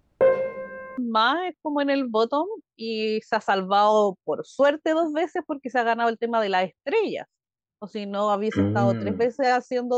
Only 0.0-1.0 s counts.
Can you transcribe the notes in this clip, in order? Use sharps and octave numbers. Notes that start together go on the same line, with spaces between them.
C5